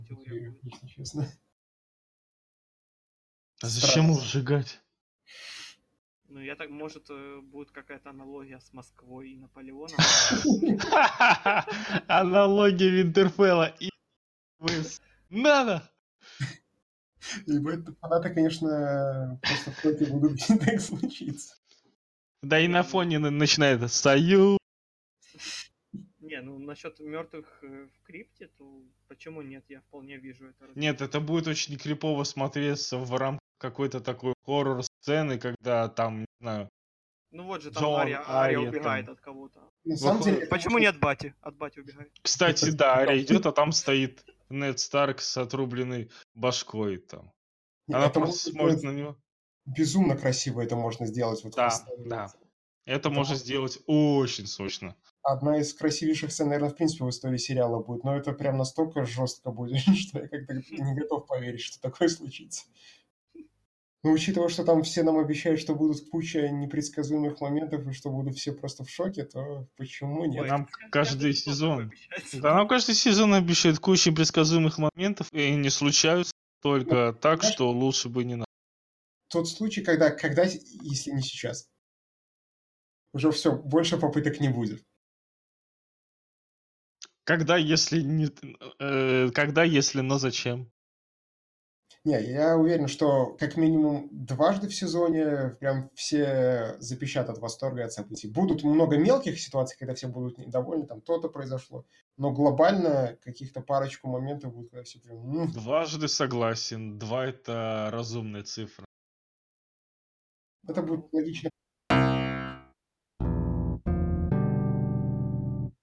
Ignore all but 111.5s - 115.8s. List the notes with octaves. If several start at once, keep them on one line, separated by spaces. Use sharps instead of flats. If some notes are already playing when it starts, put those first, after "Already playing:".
C2
A#1 E2
F1 D#2 F3
F1 B2 D3 G3